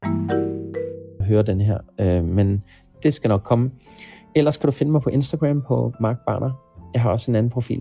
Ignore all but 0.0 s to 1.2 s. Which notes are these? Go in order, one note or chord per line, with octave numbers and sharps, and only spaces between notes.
G2 E3 G3 G#3 A#3 E4
E4 F#4 G4 A#4 D5 F#5
A#4 B4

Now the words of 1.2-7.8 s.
hører den her. Øh, men det skal nok komme. Ellers kan du finde mig på Instagram på Mark Barner. Jeg har også en anden profil,